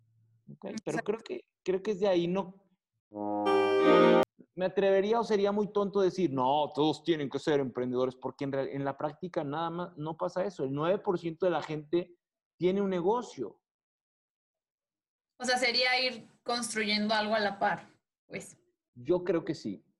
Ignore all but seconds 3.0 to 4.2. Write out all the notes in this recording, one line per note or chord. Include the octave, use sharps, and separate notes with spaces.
G#2
G4
F3 A#3 D4 D#4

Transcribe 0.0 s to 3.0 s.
Pero creo que, creo que es de ahí, no,